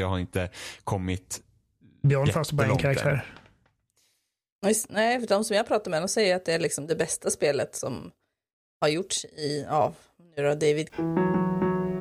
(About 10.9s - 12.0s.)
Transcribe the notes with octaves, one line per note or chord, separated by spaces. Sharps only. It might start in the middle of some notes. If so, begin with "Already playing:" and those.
E3
F#3
F#3
F#3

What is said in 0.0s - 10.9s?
jag har inte kommit Björn fanns bara en karaktär. Nej, för de som jag pratar med de säger att det är liksom det bästa spelet som har gjorts i, ja, nu då David